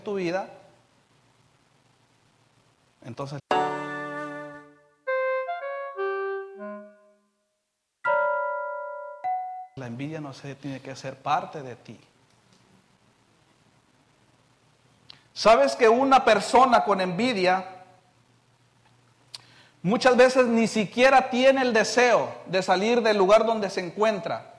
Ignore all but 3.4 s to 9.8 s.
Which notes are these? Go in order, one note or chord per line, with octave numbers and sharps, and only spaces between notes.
D3 F#3 D4 F#5 A5 A#5
C5
F5
C#5
G4
G#3
C#5 D5 A#5 B5 F6 B6
F#5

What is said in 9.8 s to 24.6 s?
la envidia no se tiene que ser parte de ti. ¿Sabes que una persona con envidia muchas veces ni siquiera tiene el deseo de salir del lugar donde se encuentra?